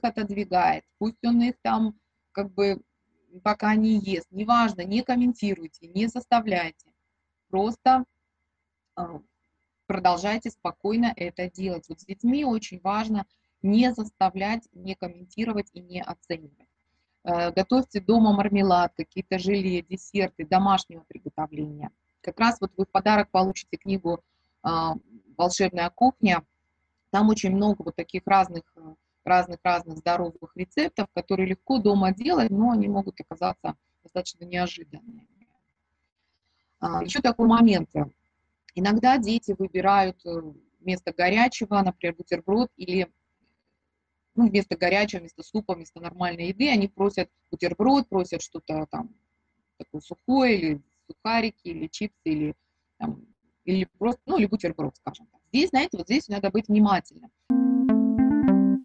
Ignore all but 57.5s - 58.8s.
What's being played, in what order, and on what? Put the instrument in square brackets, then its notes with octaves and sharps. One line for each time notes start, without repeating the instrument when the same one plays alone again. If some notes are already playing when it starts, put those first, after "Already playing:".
Already playing: [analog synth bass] A#3 [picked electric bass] C4
[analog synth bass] A3
[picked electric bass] C4
D4
[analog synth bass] G3 [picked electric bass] C4